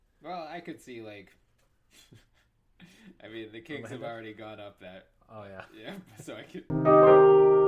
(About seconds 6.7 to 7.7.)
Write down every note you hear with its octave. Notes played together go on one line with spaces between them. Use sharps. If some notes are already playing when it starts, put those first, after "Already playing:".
Already playing: C3 D#3
D#4 G4
C5
G4 A#4